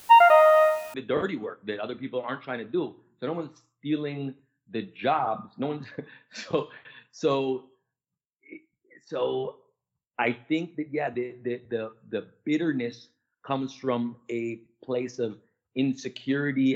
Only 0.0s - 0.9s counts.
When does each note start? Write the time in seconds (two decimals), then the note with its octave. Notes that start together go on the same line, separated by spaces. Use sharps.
0.10 A#5
0.20 F5
0.30 D#5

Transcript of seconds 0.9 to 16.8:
the dirty work that other people aren't trying to do. So no one's stealing the jobs. No one's so so so I think that yeah, the the the, the bitterness comes from a place of insecurity